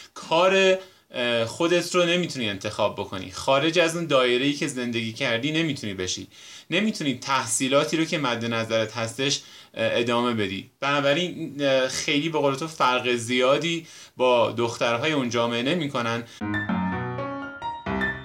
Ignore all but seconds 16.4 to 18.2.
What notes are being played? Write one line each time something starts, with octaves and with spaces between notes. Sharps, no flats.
G#2
A6
F#2
B2
C#4
F6
A#5
C2
A6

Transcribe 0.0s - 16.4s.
کار خودت رو نمی‌تونی انتخاب بکنی. خارج از اون دایره که زندگی کردی نمی‌تونی بشی. نمی‌تونی تحصیلاتی رو که مد نظرت هستش ادامه بدی. بنابراین خیلی به قول تو فرق زیادی با دخترهای اون جامعه نمی‌کنن.